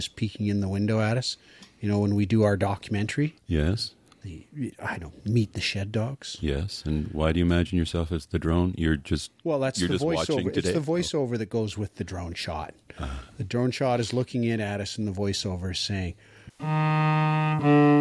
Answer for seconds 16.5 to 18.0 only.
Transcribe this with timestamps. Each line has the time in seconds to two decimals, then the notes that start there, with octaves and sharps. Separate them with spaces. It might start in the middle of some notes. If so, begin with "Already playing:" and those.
16.64 D#3
17.62 D3